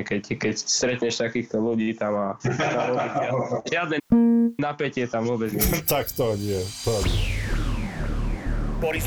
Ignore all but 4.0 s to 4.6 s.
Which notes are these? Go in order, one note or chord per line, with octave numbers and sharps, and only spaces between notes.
A#3